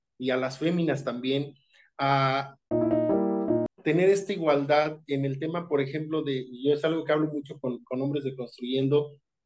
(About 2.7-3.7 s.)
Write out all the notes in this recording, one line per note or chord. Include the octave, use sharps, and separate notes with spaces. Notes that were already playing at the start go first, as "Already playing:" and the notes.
A#2 D#4
E4
D#4
G3 A#3 E4
A#2 D#4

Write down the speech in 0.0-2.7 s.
y a las féminas también a